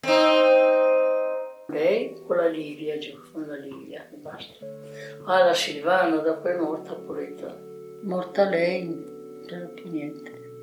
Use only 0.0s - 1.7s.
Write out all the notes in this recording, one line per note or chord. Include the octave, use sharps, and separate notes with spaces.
C4 D#4